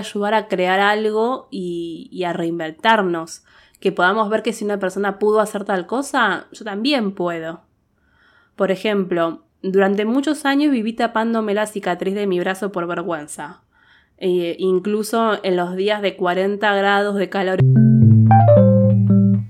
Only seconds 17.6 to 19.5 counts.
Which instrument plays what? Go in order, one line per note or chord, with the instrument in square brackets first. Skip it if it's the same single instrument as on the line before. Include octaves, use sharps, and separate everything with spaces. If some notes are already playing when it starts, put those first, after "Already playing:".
Already playing: [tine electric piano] C3
A3
A2
A2 G5
F5
D5
G3 C5
A2
G3